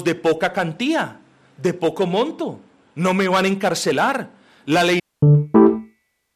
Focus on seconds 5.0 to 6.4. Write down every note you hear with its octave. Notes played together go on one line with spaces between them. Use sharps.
D3
A3 E4 G4